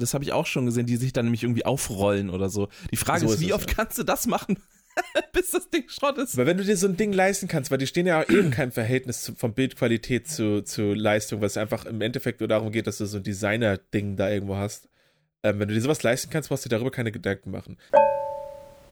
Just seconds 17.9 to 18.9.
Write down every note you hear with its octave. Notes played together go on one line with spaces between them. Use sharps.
C#5 D5 A5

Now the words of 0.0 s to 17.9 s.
das habe ich auch schon gesehen, die sich dann nämlich irgendwie aufrollen oder so. Die Frage so ist, ist, wie es, oft ja. kannst du das machen? bis das Ding Schrott ist. Weil wenn du dir so ein Ding leisten kannst, weil die stehen ja eben kein Verhältnis zu, von Bildqualität zu, zu Leistung, was einfach im Endeffekt nur darum geht, dass du so ein Designer-Ding da irgendwo hast. Ähm, wenn du dir sowas leisten kannst, brauchst du dir darüber keine Gedanken machen.